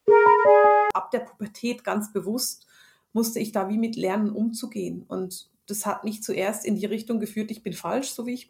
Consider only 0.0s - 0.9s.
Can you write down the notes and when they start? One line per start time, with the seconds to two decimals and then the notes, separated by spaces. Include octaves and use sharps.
0.07 G#4 A#4
0.26 B5
0.37 A#4
0.45 G#4 D5
0.64 G#5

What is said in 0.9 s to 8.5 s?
ab der Pubertät ganz bewusst, musste ich da wie mit lernen umzugehen. Und das hat mich zuerst in die Richtung geführt, ich bin falsch, so wie ich